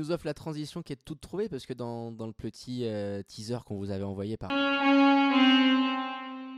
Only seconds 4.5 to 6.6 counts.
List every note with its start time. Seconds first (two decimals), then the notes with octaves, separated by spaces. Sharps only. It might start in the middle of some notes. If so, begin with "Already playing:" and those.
Already playing: C#4
4.82 C#4
5.32 C4